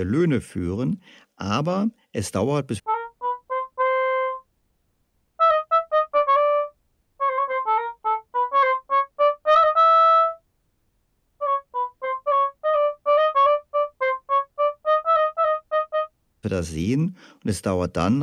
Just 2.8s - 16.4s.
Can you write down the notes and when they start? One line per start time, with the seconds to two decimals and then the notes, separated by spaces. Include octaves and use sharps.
2.87 A4
2.94 A#4
3.22 B4
3.51 C5
3.79 C5
5.40 E5
5.50 D#5
5.71 E5
5.92 D#5
6.14 D5
6.27 C#5
6.36 D5
7.20 C#5
7.29 C5
7.38 C#5
7.49 C5
7.66 A4
7.77 A#4
8.05 A4
8.34 B4
8.53 C#5
8.63 C5
8.90 C#5
9.19 D5
9.47 D#5
9.55 E5
9.63 D#5
9.76 E5
11.41 D5
11.46 C#5
11.74 B4
12.03 C5
12.27 D5
12.31 C#5
12.64 D#5
12.74 D5
13.07 D5
13.17 D#5
13.35 C#5
13.46 D5
13.74 D5
14.01 C5
14.30 C#5
14.59 D5
14.86 D#5
15.06 E5
15.16 D#5
15.37 E5
15.44 D#5
15.72 D#5
15.93 D#5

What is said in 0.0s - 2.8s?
Löhne führen. Aber es dauert, bis